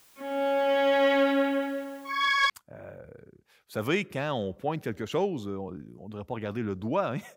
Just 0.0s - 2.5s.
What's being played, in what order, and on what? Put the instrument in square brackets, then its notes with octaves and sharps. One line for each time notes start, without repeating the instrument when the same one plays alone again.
[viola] C#4
[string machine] C#6 G#6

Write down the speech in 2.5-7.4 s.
Vous savez, quand on pointe quelque chose, on ne devrait pas regarder le doigt, hein,